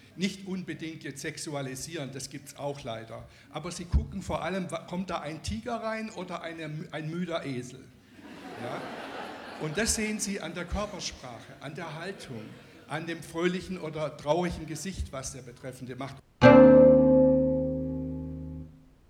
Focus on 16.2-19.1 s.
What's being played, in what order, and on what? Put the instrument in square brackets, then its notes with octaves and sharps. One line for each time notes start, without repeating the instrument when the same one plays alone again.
[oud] D#2 C4 D4